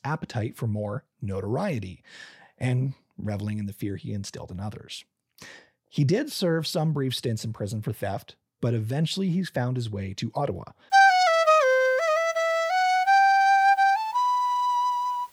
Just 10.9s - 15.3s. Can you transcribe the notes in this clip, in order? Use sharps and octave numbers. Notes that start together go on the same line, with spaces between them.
G5
F#5
E5
D#5
C5
E5
D#5
E5
E5
F#5
G5
G5
A5
B5